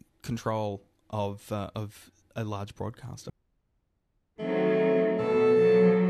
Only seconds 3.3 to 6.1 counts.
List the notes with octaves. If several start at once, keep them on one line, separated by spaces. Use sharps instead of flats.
D#3 F#3 A3 C4
B2 A4
F3 F#3